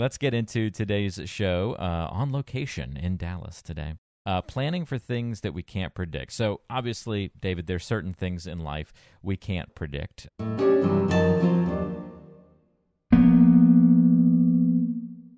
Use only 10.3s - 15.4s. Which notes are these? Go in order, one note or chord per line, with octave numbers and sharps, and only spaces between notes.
A2
B3 C#4 D4 G4 G#4 C#5
G2 C3 E3 F#3
F#2 D#3 F3 C#4 B4 A5
F3 F#3 C4 D#4 F4 C5
D#2 D4
F3 A#3 B3